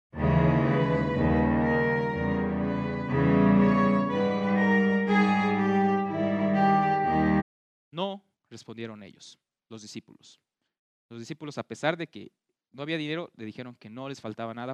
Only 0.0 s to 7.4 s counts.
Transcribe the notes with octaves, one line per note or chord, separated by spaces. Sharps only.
D#2 C#3 E3 G#3
B4
D#2 C#3 G3
A#4
E2 C#3 G3
B4
E2 C#3 E3 G3
C#5
G#2 G3 B4
A#4
G#2 G3 G#4
G4
G#2 D#3 G3 E4
G4
D#2 D#3 G3 G4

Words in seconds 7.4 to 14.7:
No, respondieron ellos, los discípulos. Los discípulos, a pesar de que no había dinero, le dijeron que no les faltaba nada.